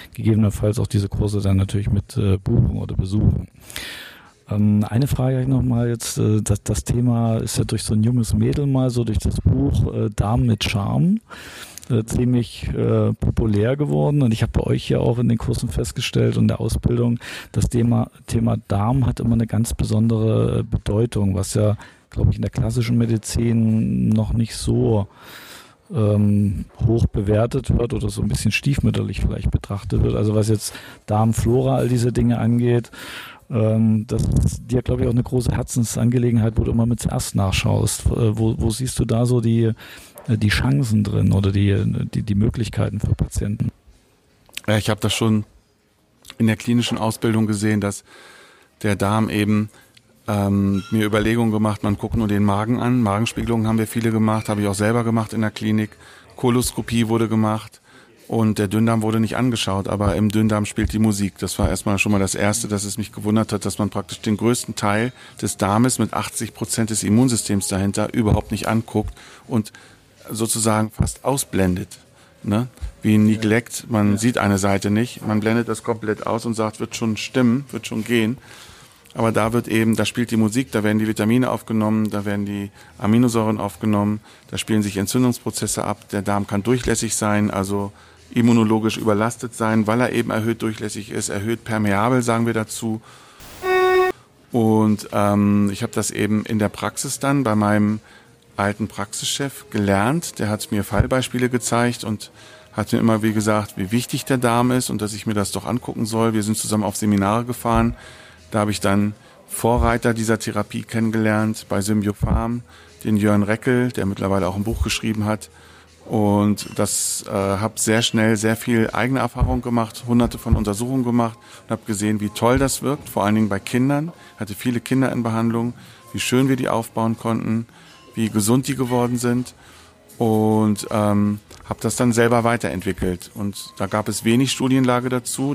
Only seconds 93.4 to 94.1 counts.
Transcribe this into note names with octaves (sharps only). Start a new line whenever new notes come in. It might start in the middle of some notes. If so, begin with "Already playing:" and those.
F#4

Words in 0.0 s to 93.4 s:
Gegebenenfalls auch diese Kurse dann natürlich mit äh, buchen oder besuchen. Ähm, eine Frage nochmal jetzt, äh, das, das Thema ist ja durch so ein junges Mädel mal so durch das Buch äh, Damen mit Charme äh, ziemlich äh, populär geworden und ich habe bei euch ja auch in den Kursen festgestellt und der Ausbildung, das Thema, Thema Darm hat immer eine ganz besondere äh, Bedeutung, was ja, glaube ich, in der klassischen Medizin noch nicht so ähm, hoch bewertet wird oder so ein bisschen stiefmütterlich vielleicht betrachtet wird. Also was jetzt Darmflora, all diese Dinge angeht, ähm, das ist dir, glaube ich, auch eine große Herzensangelegenheit, wo du immer mit zuerst nachschaust. Äh, wo, wo siehst du da so die, äh, die Chancen drin oder die, die, die Möglichkeiten für Patienten? Ja, ich habe das schon in der klinischen Ausbildung gesehen, dass der Darm eben ähm, mir Überlegungen gemacht, man guckt nur den Magen an. Magenspiegelungen haben wir viele gemacht, habe ich auch selber gemacht in der Klinik. Koloskopie wurde gemacht und der Dünndarm wurde nicht angeschaut, aber im Dünndarm spielt die Musik. Das war erstmal schon mal das Erste, dass es mich gewundert hat, dass man praktisch den größten Teil des Darmes mit 80 Prozent des Immunsystems dahinter überhaupt nicht anguckt und sozusagen fast ausblendet. Ne? Wie ein Neglect, man ja. sieht eine Seite nicht, man blendet das komplett aus und sagt, wird schon stimmen, wird schon gehen. Aber da wird eben, da spielt die Musik, da werden die Vitamine aufgenommen, da werden die Aminosäuren aufgenommen, da spielen sich Entzündungsprozesse ab. Der Darm kann durchlässig sein, also immunologisch überlastet sein, weil er eben erhöht durchlässig ist, erhöht permeabel, sagen wir dazu.